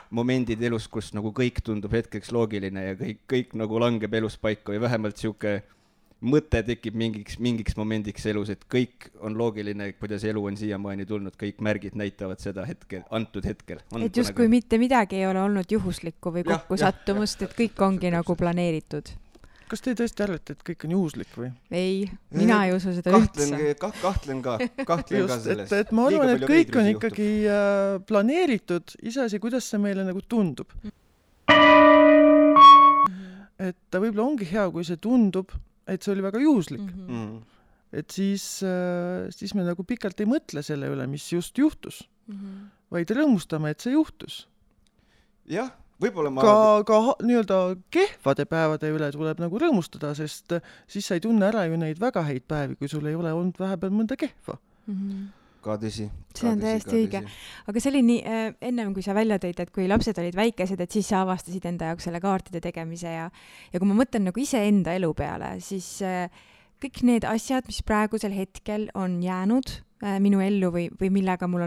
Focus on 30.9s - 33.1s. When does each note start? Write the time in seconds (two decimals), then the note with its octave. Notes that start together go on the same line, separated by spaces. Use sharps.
31.49 D4 D#5 B5
32.56 C#6